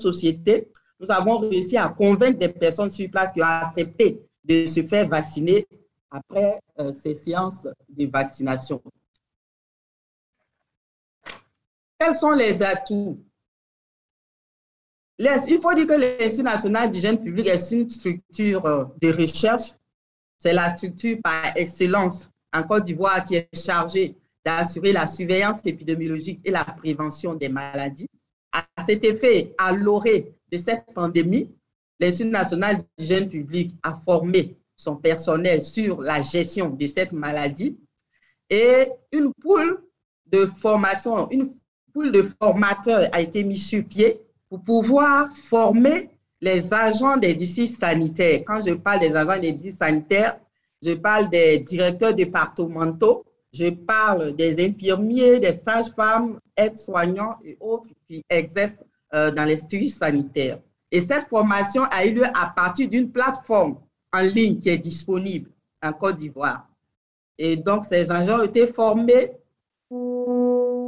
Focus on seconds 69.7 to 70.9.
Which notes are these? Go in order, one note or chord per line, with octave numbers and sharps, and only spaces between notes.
B3
B3